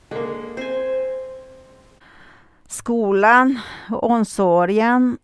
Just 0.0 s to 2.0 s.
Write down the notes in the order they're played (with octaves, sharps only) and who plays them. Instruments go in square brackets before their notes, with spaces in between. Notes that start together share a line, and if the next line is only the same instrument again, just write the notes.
[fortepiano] D3 A#3 [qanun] G#3
[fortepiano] C4 [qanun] C5 G#5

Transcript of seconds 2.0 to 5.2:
skolan, omsorgen.